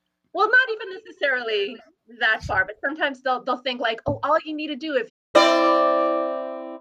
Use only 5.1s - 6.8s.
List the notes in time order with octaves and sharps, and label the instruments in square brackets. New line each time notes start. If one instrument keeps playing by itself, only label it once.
[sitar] C4 E4 D5